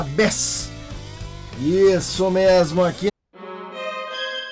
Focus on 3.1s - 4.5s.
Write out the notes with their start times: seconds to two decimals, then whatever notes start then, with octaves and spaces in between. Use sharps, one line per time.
3.34 F#3 G#3
3.74 C5 D#5
4.09 C5 G6 G#6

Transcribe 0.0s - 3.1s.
Bess. Isso mesmo, aqui